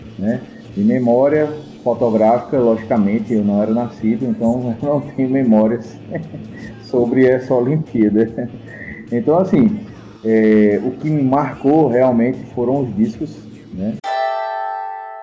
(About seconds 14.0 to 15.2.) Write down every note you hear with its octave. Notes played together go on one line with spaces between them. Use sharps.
G4 A4 E5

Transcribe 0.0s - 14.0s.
Né? De memória fotográfica, logicamente, eu não era nascido, então eu não tenho memórias sobre essa Olimpíada. Então, assim, é, o que me marcou realmente foram os discos, né?